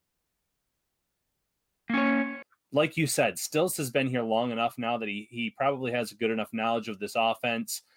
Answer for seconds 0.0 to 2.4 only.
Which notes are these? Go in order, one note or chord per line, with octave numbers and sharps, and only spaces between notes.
A#3 C#4 C#5